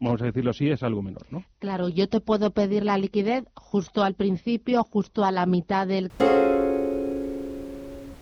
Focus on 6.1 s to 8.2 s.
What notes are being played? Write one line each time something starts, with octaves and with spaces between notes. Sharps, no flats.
C#4 F4 F#4 G#4 A4 C5